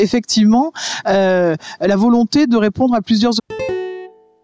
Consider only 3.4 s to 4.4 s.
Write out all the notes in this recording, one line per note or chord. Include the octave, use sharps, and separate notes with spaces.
A4
C5
F#4